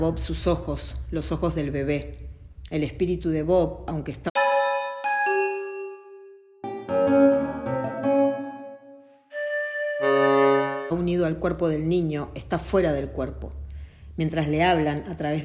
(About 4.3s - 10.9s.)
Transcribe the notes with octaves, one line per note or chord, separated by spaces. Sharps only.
C#5 G#5 B5 E6 A6
C#5
G#5 G#6
G4
G4
F#2
C#4
D#2
C3
E5
C#4
D5
C#3